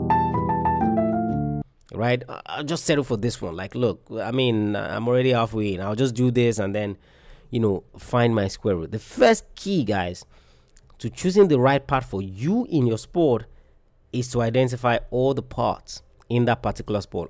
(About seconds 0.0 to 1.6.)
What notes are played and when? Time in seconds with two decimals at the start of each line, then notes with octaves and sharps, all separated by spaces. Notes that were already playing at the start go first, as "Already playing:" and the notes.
Already playing: E2 B2 G3
0.10 A5
0.34 E2 B2 G3 B5
0.49 A5
0.65 A5
0.81 A2 F3 A3 G5
0.97 E5
1.13 F5
1.28 D2 D3 A3